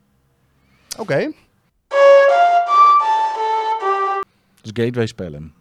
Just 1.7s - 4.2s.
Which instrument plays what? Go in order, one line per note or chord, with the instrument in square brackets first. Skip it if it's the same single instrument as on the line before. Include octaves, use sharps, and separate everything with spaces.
[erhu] C#5
F5
D6
A5
A4
G4